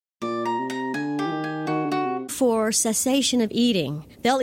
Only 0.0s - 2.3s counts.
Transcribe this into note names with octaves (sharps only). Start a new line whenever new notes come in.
A#2 D5
A#5
C3
A#5
D3 G#5
G4
E3
D#3
G#5
D#3 F#4
D3
F#4
C3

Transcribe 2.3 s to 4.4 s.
for cessation of eating. They'll